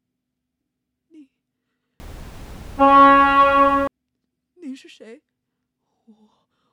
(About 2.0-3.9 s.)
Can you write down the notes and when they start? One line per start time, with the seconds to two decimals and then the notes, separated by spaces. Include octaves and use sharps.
2.80 C#4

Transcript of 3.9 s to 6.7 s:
你是谁？我，